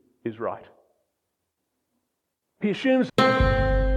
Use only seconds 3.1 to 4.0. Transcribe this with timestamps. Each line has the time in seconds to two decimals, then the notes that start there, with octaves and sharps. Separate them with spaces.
3.18 C4
3.40 G1